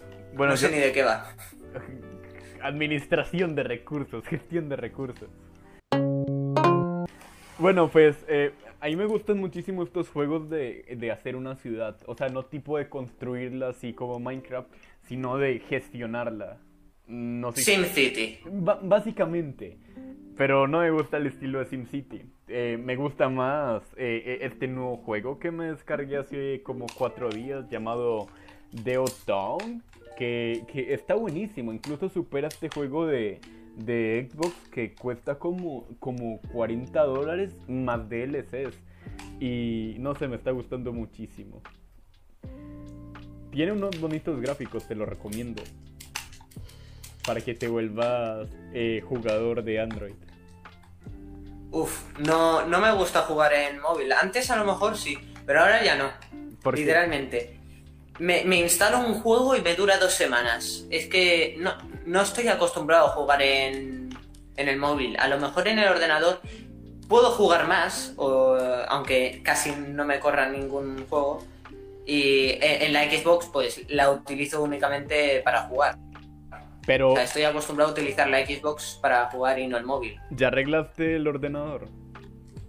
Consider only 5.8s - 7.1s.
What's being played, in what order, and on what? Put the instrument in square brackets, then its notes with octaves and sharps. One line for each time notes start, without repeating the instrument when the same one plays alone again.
[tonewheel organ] C#3 [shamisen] C#4
[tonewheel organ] C#3
[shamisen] D#4
[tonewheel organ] F3 [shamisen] F4